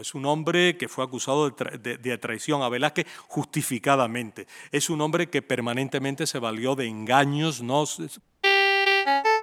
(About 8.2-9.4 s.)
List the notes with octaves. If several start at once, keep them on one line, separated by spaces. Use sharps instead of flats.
G4
G4
C#4
A4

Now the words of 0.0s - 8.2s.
Es un hombre que fue acusado de, traición a Velázquez justificadamente. Es un hombre que permanentemente se valió de engaños, no,